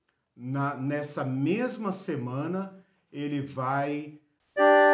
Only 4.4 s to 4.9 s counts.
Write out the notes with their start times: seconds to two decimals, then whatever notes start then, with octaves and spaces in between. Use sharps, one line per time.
4.57 D4 G4 D5